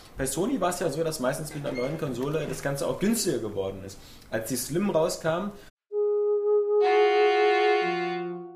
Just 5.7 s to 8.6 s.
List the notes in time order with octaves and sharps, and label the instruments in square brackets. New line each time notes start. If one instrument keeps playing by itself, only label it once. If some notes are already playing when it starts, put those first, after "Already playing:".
[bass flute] G#4
[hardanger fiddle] F4 F#4
[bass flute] F3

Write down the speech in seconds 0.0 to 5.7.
Bei Sony war es ja so, dass meistens mit einer neuen Konsole das Ganze auch günstiger geworden ist. Als die Slim rauskam,